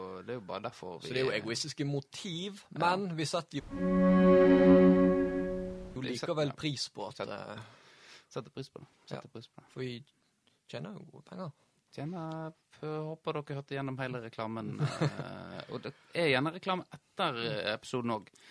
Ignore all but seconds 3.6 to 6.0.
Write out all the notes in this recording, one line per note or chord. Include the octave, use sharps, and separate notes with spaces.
F#3 C#4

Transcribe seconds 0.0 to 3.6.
det er jo bare derfor vi Så det er jo egoistiske motiv, men vi setter